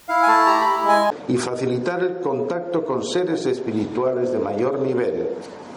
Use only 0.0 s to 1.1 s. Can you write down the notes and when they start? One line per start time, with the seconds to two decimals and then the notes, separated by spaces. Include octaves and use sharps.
0.08 E4 F5
0.23 G#5
0.27 A3 A5
0.46 G4 A#5
0.61 E4 B5
0.84 G#3 G#5